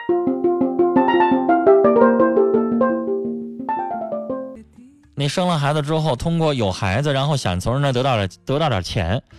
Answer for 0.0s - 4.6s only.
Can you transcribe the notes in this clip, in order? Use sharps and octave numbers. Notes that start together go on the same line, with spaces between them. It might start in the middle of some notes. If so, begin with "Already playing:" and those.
Already playing: A#5
F4
C4
F4
C4
F4
C4 A5
A#5
F4
A5
C4
E4 F5
G4 E5
A#3 D5
A#4
A#3 C5
E4 C5
G4 A4
A#3 A4
A#3
C5
E4
G4
A#3
A#3
C4
A5
F4 G5
A3 F5
E5
A3 D5
C4 C5